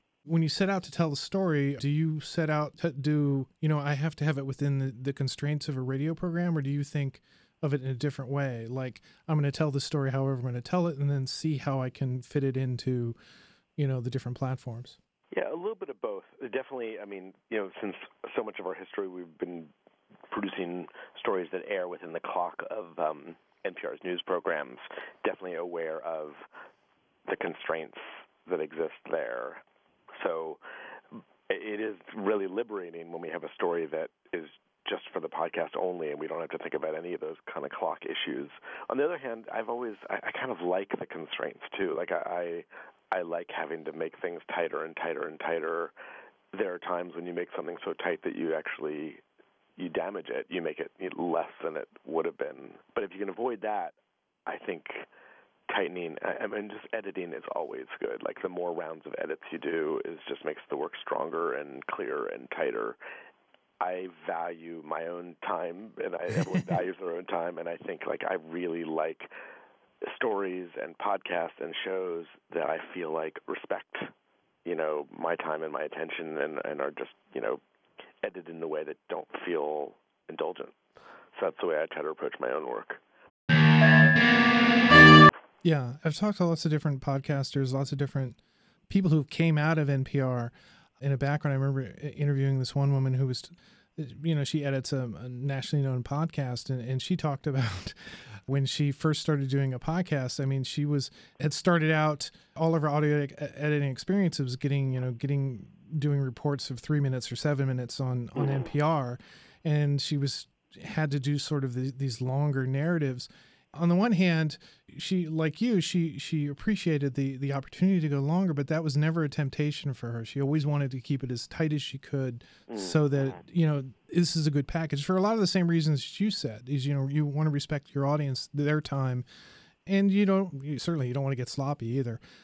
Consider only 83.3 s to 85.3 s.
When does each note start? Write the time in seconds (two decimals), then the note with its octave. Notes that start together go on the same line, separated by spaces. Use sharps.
83.49 D#2 G6
83.81 E5 G#6 A6
84.16 A#3 B3
84.91 D#2 D5 G#6